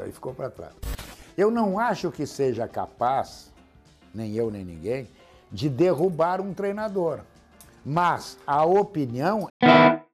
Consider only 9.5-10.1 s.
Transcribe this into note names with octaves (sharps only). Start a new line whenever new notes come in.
D#3 B3 E4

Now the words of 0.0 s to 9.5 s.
aí ficou para trás. Eu não acho que seja capaz, nem eu nem ninguém, de derrubar um treinador. Mas a opinião,